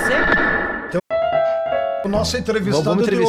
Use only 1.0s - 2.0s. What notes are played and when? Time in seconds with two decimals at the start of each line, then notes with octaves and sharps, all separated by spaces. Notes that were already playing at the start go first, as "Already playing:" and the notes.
1.10 E5
1.22 F5
1.32 E5 G5
1.66 F5
1.72 C#5 E5